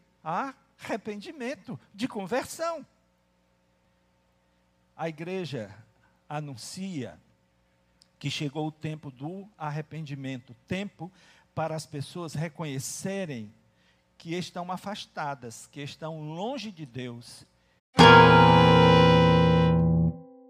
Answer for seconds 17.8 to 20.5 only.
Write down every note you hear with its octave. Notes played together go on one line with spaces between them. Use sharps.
E2 A#2 C4 A#4 B4 G#5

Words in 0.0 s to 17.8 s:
arrependimento, de conversão. A igreja anuncia que chegou o tempo do arrependimento tempo para as pessoas reconhecerem que estão afastadas, que estão longe de Deus.